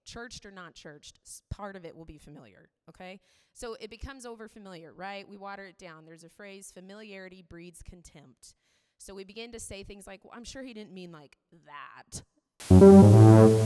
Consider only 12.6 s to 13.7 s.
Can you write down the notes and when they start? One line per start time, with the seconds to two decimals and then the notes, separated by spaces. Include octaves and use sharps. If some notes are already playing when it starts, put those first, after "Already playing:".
12.70 F#2
12.81 G3
12.92 G3
13.02 G#2
13.13 A2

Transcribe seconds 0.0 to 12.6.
Churched or not churched, part of it will be familiar, okay? So it becomes overfamiliar, right? We water it down. There's a phrase familiarity breeds contempt. So we begin to say things like, well, I'm sure he didn't mean like that.